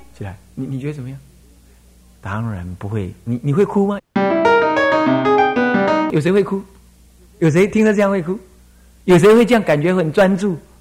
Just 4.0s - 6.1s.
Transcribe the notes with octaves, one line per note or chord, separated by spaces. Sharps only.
G3
E4
A#4
D#4
C#5
D#4
C3
G#4
G5
B3
G3
D#4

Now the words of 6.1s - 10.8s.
有谁会哭？有谁听到这样会哭？有谁会这样感觉很专注？